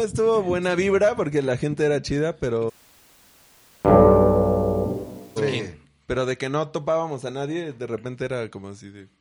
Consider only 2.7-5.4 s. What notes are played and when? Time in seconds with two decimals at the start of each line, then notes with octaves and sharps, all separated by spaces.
3.85 B1 G2